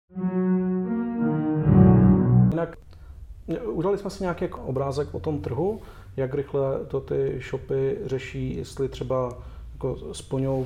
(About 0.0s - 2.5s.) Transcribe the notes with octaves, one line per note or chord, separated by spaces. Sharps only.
F#3
A#3
D#3
B1 F#2 A2 D3 F#3 G#3
B1 B2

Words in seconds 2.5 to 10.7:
jinak udělali jsme si nějaký jako obrázek o tom trhu, jak rychle to ty shopy řeší, jestli třeba jako splňují